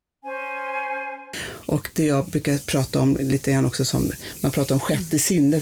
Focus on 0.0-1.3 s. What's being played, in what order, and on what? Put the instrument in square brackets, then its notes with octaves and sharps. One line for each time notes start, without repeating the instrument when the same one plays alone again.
[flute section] C#4 C5 G#5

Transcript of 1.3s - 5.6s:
Och det jag brukar prata om lite grann också som, man pratar om sjätte sinnet